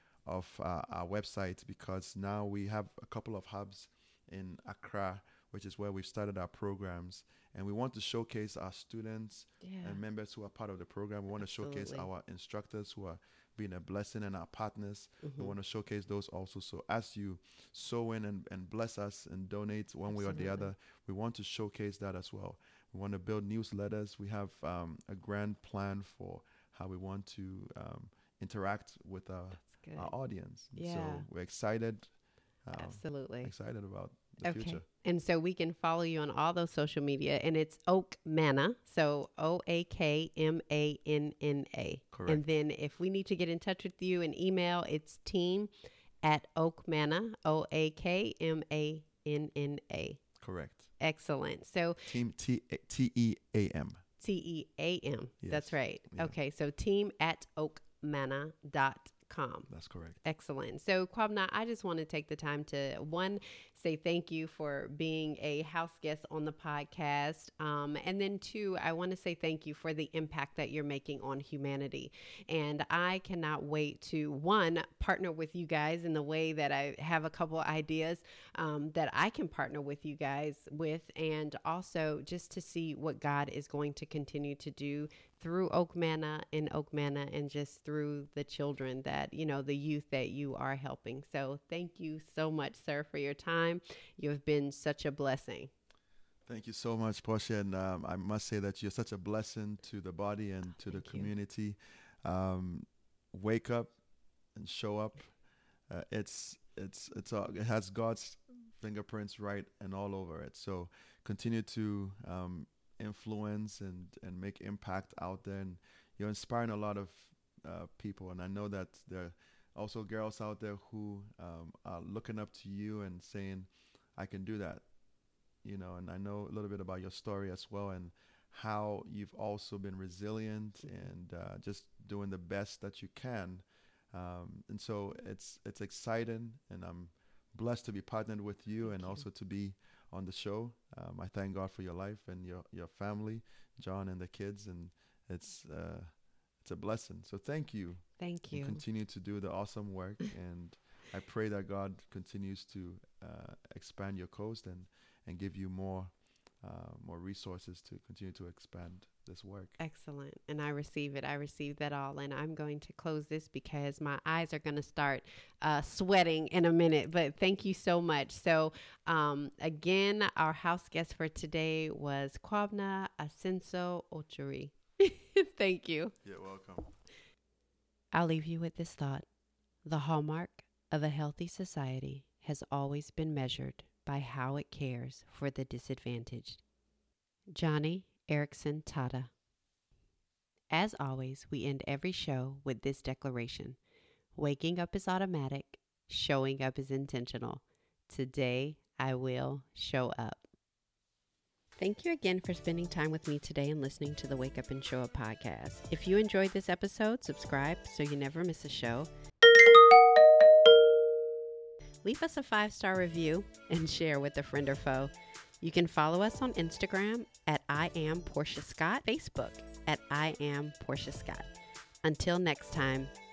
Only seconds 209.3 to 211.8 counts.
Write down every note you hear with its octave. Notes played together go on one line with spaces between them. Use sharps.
A#4 A#6
A#6
C7
A#4
D#6
F#5
D#5
D#5
A#4